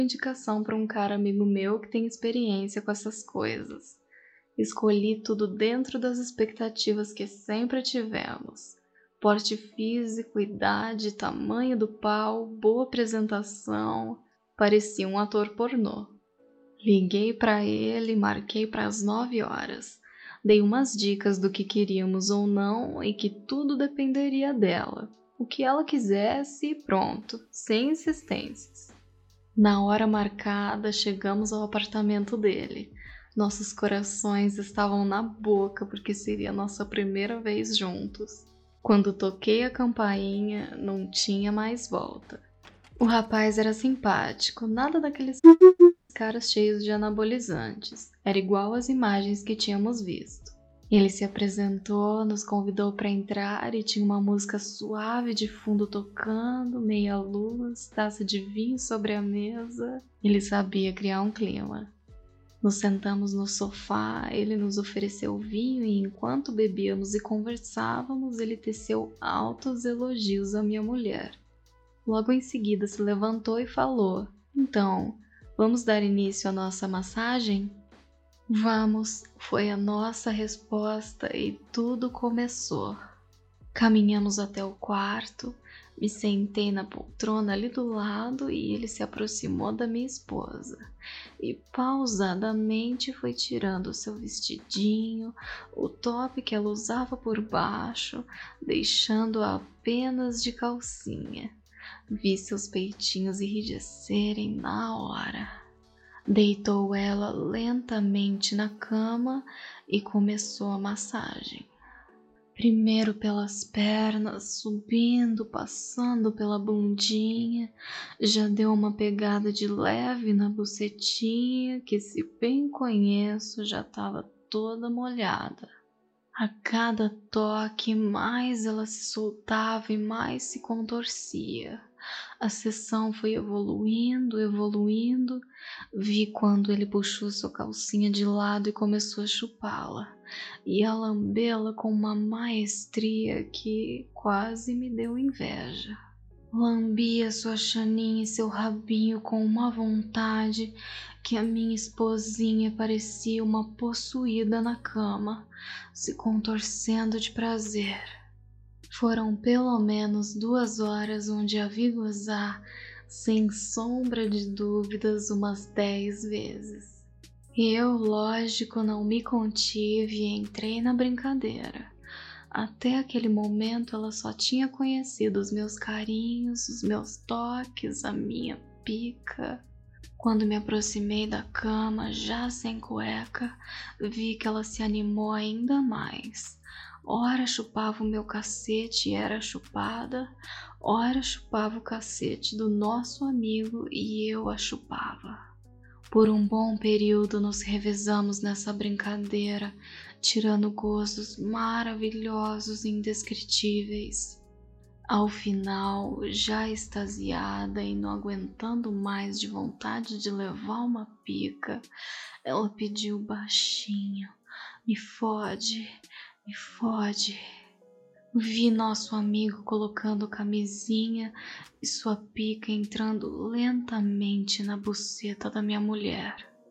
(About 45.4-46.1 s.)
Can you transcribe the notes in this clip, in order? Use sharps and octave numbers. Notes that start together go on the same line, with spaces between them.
E4
F#4
F4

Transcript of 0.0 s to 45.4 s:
indicação para um cara amigo meu que tem experiência com essas coisas. Escolhi tudo dentro das expectativas que sempre tivemos porte físico, idade, tamanho do pau, boa apresentação, parecia um ator pornô. Liguei para ele, marquei para as nove horas. Dei umas dicas do que queríamos ou não e que tudo dependeria dela. O que ela quisesse e pronto, sem insistências. Na hora marcada, chegamos ao apartamento dele. Nossos corações estavam na boca porque seria nossa primeira vez juntos. Quando toquei a campainha, não tinha mais volta. O rapaz era simpático, nada daqueles